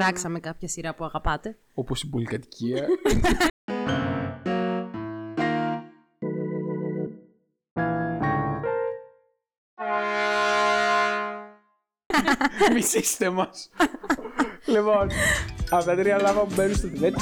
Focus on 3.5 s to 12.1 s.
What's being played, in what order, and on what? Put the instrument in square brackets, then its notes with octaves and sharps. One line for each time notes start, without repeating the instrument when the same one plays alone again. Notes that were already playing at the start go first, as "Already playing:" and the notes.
[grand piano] G#3 B3
G1 F#2 C3 A#3 F#6 G7
F#3 A#3
A2
D#3 A#3 F4 F5 A#6
[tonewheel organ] D#3 F#3 A3 B4
[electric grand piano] A#1 E3 F5 G#6
C#2 A2 D3 G5 C#6 A#6
A#4 C5 A5
[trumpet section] G#3 F4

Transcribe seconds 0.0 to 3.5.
κράξαμε κάποια σειρά που αγαπάτε. Όπω η πολυκατοικία.